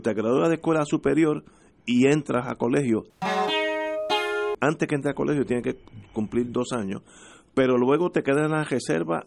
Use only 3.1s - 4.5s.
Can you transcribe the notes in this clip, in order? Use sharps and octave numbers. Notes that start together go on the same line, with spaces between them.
F#3 G#3
D#4
F4 G#4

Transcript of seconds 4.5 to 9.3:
antes que entres a colegio tienes que cumplir dos años, pero luego te quedas en la reserva